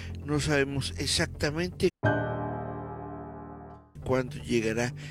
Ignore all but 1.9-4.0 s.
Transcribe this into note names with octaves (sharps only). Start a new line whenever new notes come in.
D#1 A#1 D4 D#5 F#6 G6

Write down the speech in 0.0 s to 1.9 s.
No sabemos exactamente